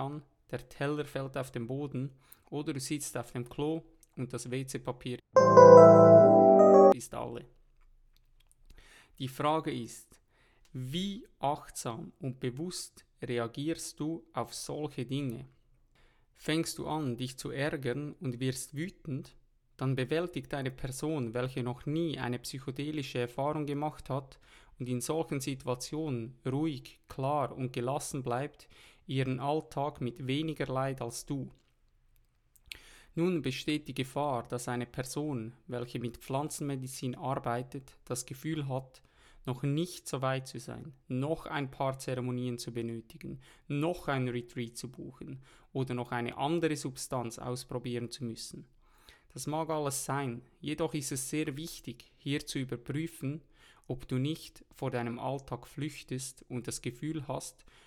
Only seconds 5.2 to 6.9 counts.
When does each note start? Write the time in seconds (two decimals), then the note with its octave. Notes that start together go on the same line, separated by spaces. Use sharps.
5.36 A2 E3 G3 C5
5.57 B4
5.77 E5
6.18 G3 B3 D4 G4
6.59 D#5
6.74 C#5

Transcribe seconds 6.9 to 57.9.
ist alle. Die Frage ist, wie achtsam und bewusst reagierst du auf solche Dinge? Fängst du an, dich zu ärgern und wirst wütend, dann bewältigt eine Person, welche noch nie eine psychedelische Erfahrung gemacht hat und in solchen Situationen ruhig, klar und gelassen bleibt, ihren Alltag mit weniger Leid als du. Nun besteht die Gefahr, dass eine Person, welche mit Pflanzenmedizin arbeitet, das Gefühl hat, noch nicht so weit zu sein, noch ein paar Zeremonien zu benötigen, noch ein Retreat zu buchen oder noch eine andere Substanz ausprobieren zu müssen. Das mag alles sein, jedoch ist es sehr wichtig, hier zu überprüfen, ob du nicht vor deinem Alltag flüchtest und das Gefühl hast,